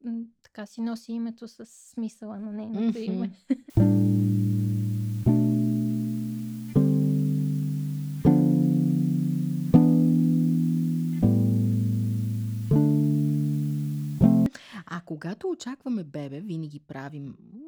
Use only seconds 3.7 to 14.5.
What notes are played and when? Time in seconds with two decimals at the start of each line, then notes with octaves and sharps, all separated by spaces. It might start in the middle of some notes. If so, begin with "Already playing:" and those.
3.77 A2 G3 D4
5.26 B2 A3 D4
6.76 D3 G3 C4
8.25 D3 F3 B3 D4
9.74 E3 B3 D4
11.23 A2 G3 B3
12.71 D3 A3 D4
14.21 C3 F3 A3 C4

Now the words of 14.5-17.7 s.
А когато очакваме бебе, винаги правим